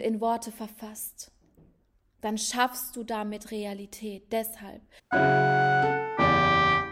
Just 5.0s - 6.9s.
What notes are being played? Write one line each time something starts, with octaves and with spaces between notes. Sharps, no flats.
C#3 F#3 E4 F#5
A4
F#1 E2 G4 D5